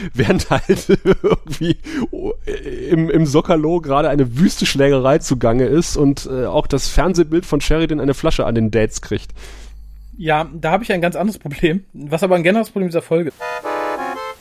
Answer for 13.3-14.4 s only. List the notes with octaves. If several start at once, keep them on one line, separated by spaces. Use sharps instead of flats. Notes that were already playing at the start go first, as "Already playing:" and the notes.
B4 D#5 F5 A5
D#4 F4 G#4 A4 B4 D5
C4 C#4 F4 F#4 G#5
A4 C5 C6